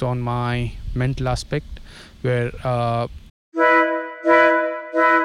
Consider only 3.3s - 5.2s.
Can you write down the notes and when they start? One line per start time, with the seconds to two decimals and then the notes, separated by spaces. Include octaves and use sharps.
3.54 E4 B4 D#5
4.24 E4 B4 D#5
4.92 E4 B4 D#5